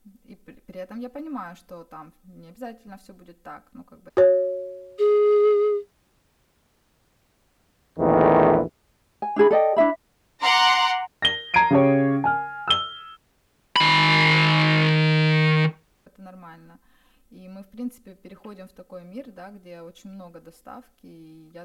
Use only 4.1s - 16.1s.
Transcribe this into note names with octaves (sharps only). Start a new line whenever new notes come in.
F#4 C#5
G#4
A#1 E2 D#3 E3 A3
G#5
D4 E4 G#4 B5
A4 D5 D#5 G5
D4 E4 E5 B5
F#5 A#5 C6 D6
A#6 G7
A#5 G#6 C7 D7 D#7
C#3 G4 C#5
G#5 F6
E6 G7
D#3 B5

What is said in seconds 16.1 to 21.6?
это нормально. И мы, в принципе, переходим в такой мир, да, где очень много доставки, и я